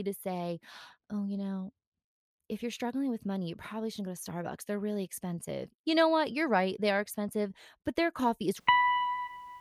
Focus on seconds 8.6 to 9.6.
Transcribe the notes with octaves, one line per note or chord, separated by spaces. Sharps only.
B5